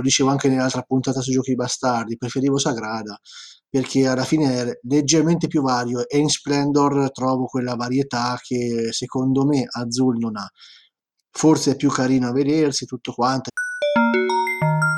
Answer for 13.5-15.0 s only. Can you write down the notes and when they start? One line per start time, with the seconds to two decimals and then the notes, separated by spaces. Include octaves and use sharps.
13.57 F#6
13.82 D5
13.96 A#3
14.14 F#4
14.29 A#5
14.47 C7
14.62 D#3
14.82 F6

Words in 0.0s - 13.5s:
dicevo anche nell'altra puntata su giochi bastardi, preferivo Sagrada perché alla fine è leggermente più vario e in Splendor trovo quella varietà che secondo me Azul non ha. Forse è più carino a vedersi, tutto quanto